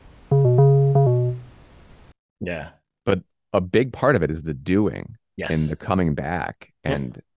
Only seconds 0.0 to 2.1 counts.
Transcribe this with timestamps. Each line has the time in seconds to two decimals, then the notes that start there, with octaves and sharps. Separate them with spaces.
0.31 C#3
0.45 B2
0.58 C#3
0.95 C#3
1.07 B2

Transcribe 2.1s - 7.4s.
Yeah. But a big part of it is the doing yes. and the coming back and